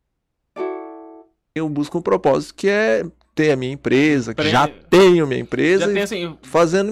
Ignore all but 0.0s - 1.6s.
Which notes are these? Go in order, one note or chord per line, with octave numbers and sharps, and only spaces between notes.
E4 F#4 A4 D5